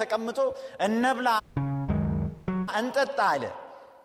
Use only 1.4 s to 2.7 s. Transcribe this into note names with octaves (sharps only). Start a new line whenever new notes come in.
C#3
C#2 F#2 D#3 G#3
F#3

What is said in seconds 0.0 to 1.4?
ተቀምጦ እነብላ